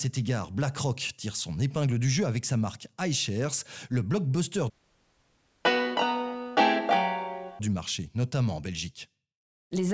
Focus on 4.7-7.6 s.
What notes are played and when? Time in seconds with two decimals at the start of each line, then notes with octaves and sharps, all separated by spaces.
5.65 B3 F#4 B4 B5
5.97 B3 A#5 B5
6.57 A3 C4 E4 G4 G#4
6.89 F#3 G4 F5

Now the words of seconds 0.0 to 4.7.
cet égard, BlackRock tire son épingle du jeu avec sa marque iShares, le blockbuster